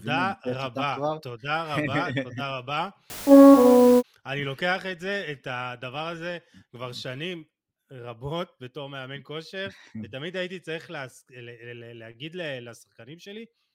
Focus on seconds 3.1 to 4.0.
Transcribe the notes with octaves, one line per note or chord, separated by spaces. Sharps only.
C#4
B3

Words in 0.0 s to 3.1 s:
תודה רבה, תודה רבה, תודה רבה.